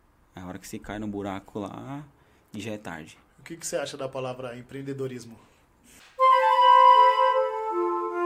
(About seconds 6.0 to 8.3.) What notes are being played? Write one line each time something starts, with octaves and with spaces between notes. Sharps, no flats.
C5 C6
B5
A5
B5
C5
A4
A4
F4
F4